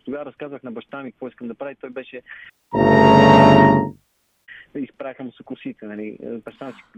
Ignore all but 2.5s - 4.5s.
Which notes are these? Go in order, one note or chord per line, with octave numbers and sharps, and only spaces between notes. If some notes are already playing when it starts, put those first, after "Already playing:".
G1 C#3 A3 A#5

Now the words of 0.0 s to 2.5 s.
Тогава разказах на баща ми какво искам да прави. Той беше,